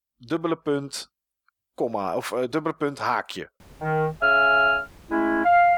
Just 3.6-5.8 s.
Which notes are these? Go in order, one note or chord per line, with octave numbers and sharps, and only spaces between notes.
D#3
C#3 E5 G#5 F6
G#3 A3 C#4 E4
F5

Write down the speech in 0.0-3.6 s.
dubbele punt, komma, of dubbele punt, haakje.